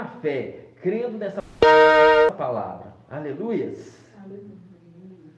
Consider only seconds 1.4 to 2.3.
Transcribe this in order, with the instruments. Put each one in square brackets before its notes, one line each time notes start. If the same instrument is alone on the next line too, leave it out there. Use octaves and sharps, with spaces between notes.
[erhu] D#4 [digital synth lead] A#4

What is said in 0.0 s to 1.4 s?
fé, crendo nessa